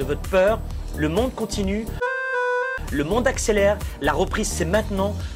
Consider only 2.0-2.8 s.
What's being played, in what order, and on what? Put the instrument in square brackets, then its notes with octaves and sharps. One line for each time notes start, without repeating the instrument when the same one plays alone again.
[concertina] B4
C5
B4
C5